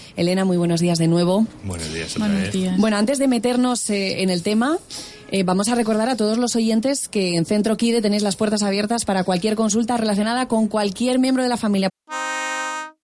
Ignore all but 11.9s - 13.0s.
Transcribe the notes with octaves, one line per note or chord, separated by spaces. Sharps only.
C4 D#4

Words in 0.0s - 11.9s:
Elena, muy buenos días de nuevo. Buenos días otra vez. Bueno, antes de meternos eh, en el tema, eh, vamos a recordar a todos los oyentes que en Centro KIDE tenéis las puertas abiertas para cualquier consulta relacionada con cualquier miembro de la familia.